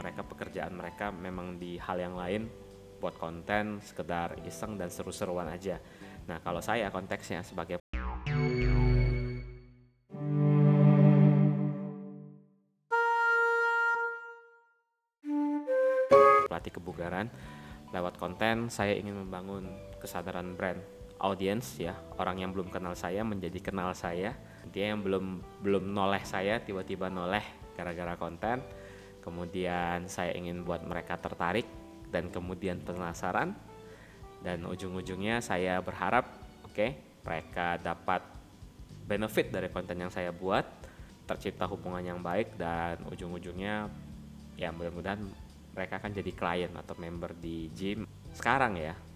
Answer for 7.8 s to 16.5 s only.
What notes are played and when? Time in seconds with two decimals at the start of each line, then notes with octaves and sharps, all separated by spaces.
7.93 B1
8.26 B2 D3 C#7
8.61 G1
10.12 D3 G3
12.92 A#4
15.25 D4
15.67 C5
16.11 G#4 C#5 C#6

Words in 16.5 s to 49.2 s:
pelatih kebugaran lewat konten saya ingin membangun kesadaran brand audience ya orang yang belum kenal saya menjadi kenal saya. Dia yang belum belum noleh saya tiba-tiba noleh gara-gara konten. Kemudian saya ingin buat mereka tertarik dan kemudian penasaran. Dan ujung-ujungnya saya berharap oke okay, mereka dapat benefit dari konten yang saya buat tercipta hubungan yang baik dan ujung-ujungnya ya mudah-mudahan mereka akan jadi klien atau member di gym sekarang ya.